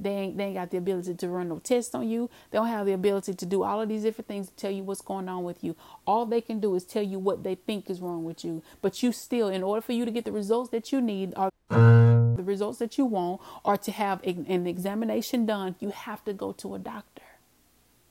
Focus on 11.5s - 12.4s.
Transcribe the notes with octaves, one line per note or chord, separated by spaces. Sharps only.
A#2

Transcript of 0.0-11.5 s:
They ain't they ain't got the ability to run no tests on you. They don't have the ability to do all of these different things to tell you what's going on with you. All they can do is tell you what they think is wrong with you. But you still, in order for you to get the results that you need or